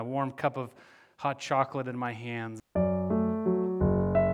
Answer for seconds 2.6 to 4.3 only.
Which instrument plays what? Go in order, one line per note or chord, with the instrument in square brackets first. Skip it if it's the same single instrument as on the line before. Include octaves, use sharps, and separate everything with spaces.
[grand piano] F#2 D5
A3
F#3
F#1
E5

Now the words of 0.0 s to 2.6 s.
a warm cup of hot chocolate in my hands